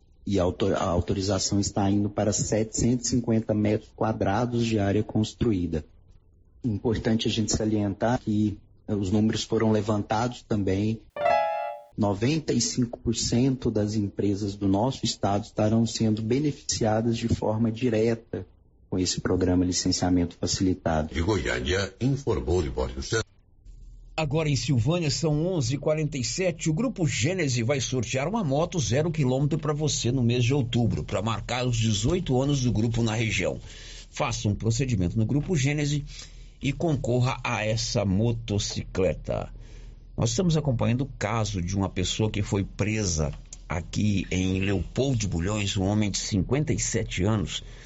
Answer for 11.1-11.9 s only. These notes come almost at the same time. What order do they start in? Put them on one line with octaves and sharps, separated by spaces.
D5 F5 E5 G#5